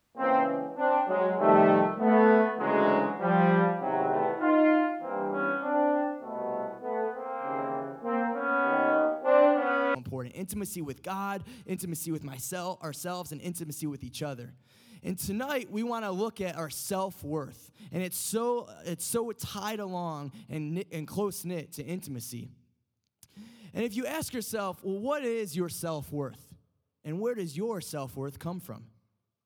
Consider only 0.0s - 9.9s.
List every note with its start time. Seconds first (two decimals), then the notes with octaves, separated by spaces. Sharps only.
0.17 C#2 C#3 E3 A#3 C4
0.77 C4 D4
1.08 F#3 G#3
1.38 F2 C3 D#3 G3 A3
1.98 A3 B3
2.59 D2 C#3 E3 F#3 G#3
3.20 F3 G3
3.80 E2 C3 D#3 F#3
4.10 A3 B3
4.40 D#4 F4
5.01 G2 E3 A#3 C4
5.31 B3 C#4
5.61 C4 D4
6.22 C2 B2 A3 B3
6.83 A3 B3
7.13 A#3 C4
7.43 D#2 C#3 E3
8.03 A#3 C4
8.33 B3 C#4
8.63 D#2 D#3
9.24 C4 D4
9.54 B3 C#4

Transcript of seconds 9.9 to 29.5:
important? Intimacy with God, intimacy with myself, ourselves, and intimacy with each other. And tonight we want to look at our self-worth. And it's so it's so tied along and, and close knit to intimacy. And if you ask yourself, well, what is your self-worth? And where does your self-worth come from?